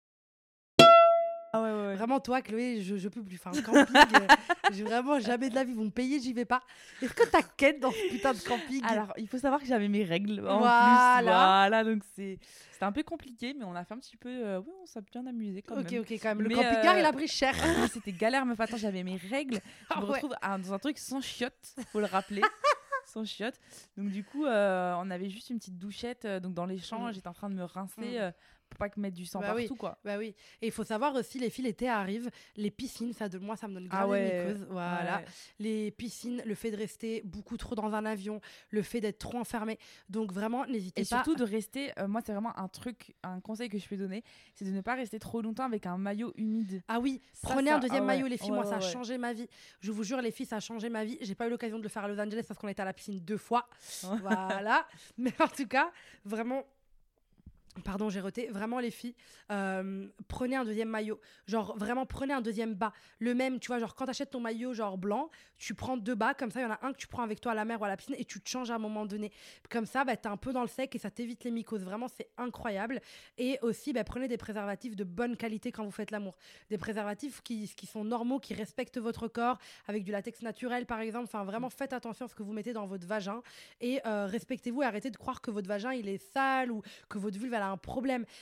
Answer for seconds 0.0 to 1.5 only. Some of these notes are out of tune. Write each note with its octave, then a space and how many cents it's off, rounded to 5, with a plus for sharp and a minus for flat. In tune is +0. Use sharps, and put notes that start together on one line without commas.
E5 +40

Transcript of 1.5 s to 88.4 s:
Ah ouais, ouais, Vraiment, toi, Chloé, je, je peux plus. Enfin, camping, euh, j'ai vraiment jamais de la vie. Ils vont me payer, j'y vais pas. Est-ce que t'as ken dans ce putain de camping? Alors, il faut savoir que j'avais mes règles en voilà. plus. Voilà, donc c'est c'était un peu compliqué, mais on a fait un petit peu. Euh, oui, on s'est bien amusé quand même. Ok, ok, quand même. Le camping-car, il a pris cher. C'était galère, mais attends, j'avais mes règles. Je me retrouve dans un truc sans chiottes, faut le rappeler. sans chiottes. Donc du coup, euh, on avait juste une petite douchette euh, donc dans les champs. Mm. J'étais en train de me rincer. Mm pour pas que mettre du sang bah partout quoi. Bah oui. Et il faut savoir aussi les filles l'été arrive, les piscines ça de moi ça me donne grave ah ouais. voilà. Les piscines, le fait de rester beaucoup trop dans un avion, le fait d'être trop enfermé. Donc vraiment n'hésitez pas. Et surtout de rester euh, moi c'est vraiment un truc un conseil que je peux donner, c'est de ne pas rester trop longtemps avec un maillot humide. Ah oui, prenez un deuxième ah maillot les filles, moi ça a changé ma vie. Je vous jure les filles ça a changé ma vie. J'ai pas eu l'occasion de le faire à Los Angeles parce qu'on était à la piscine deux fois. voilà. Mais en tout cas, vraiment Pardon, j'ai roté. Vraiment, les filles, euh, prenez un deuxième maillot. Genre, vraiment, prenez un deuxième bas. Le même, tu vois, genre, quand t'achètes ton maillot, genre blanc, tu prends deux bas. Comme ça, il y en a un que tu prends avec toi à la mer ou à la piscine et tu te changes à un moment donné. Comme ça, bah, t'es un peu dans le sec et ça t'évite les mycoses. Vraiment, c'est incroyable. Et aussi, bah, prenez des préservatifs de bonne qualité quand vous faites l'amour. Des préservatifs qui, sont normaux, qui respectent votre corps, avec du latex naturel, par exemple. Enfin, vraiment, faites attention à ce que vous mettez dans votre vagin et euh, respectez-vous et arrêtez de croire que votre vagin, il est sale ou que votre vulve, elle un problème.